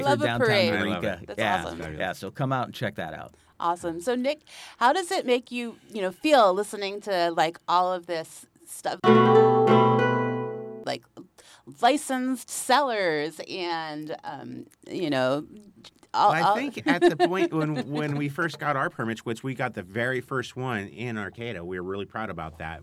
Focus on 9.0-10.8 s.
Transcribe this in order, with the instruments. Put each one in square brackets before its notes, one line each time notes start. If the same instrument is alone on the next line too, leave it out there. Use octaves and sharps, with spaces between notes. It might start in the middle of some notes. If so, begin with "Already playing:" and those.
[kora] B2 A3 E4 F#4
F#4
G4
A4
B2 A3 C4 E4
B4